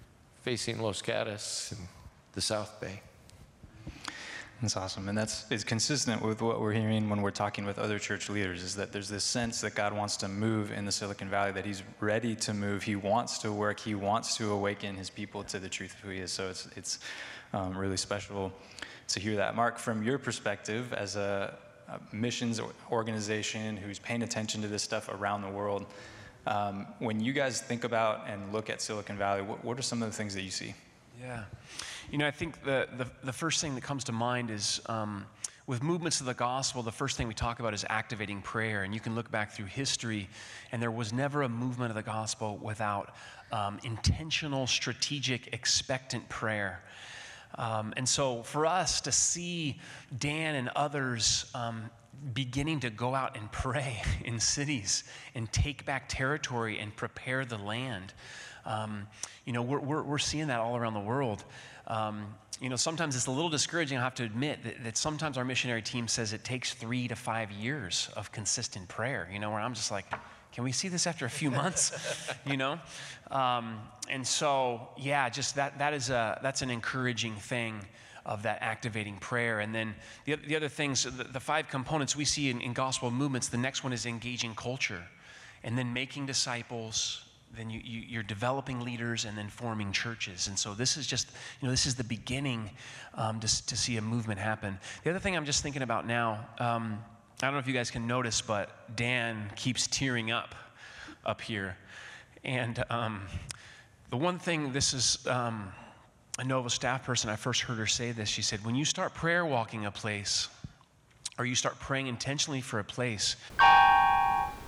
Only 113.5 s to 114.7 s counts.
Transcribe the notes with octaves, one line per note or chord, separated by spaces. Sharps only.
G5 G#5 A#5 C#6 G6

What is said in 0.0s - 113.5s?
facing Los Gatos and the South Bay. That's awesome. And that's it's consistent with what we're hearing when we're talking with other church leaders is that there's this sense that God wants to move in the Silicon Valley, that he's ready to move. He wants to work. He wants to awaken his people to the truth of who he is. So it's, it's um, really special to hear that. Mark, from your perspective as a, a missions organization who's paying attention to this stuff around the world, um, when you guys think about and look at Silicon Valley, what, what are some of the things that you see? Yeah. You know, I think the, the, the first thing that comes to mind is um, with movements of the gospel, the first thing we talk about is activating prayer. And you can look back through history, and there was never a movement of the gospel without um, intentional, strategic, expectant prayer. Um, and so for us to see Dan and others um, beginning to go out and pray in cities and take back territory and prepare the land. Um, you know, we're, we're, we're, seeing that all around the world. Um, you know, sometimes it's a little discouraging, I have to admit, that, that, sometimes our missionary team says it takes three to five years of consistent prayer, you know, where I'm just like, can we see this after a few months? you know? Um, and so, yeah, just that, that is a, that's an encouraging thing of that activating prayer. And then the, the other things, the, the five components we see in, in gospel movements, the next one is engaging culture and then making disciples, then you, you, are developing leaders and then forming churches. And so this is just, you know, this is the beginning um, to, to see a movement happen. The other thing I'm just thinking about now, um, I don't know if you guys can notice, but Dan keeps tearing up up here. And um, the one thing, this is um, a Novo staff person, I first heard her say this. She said, When you start prayer walking a place, or you start praying intentionally for a place,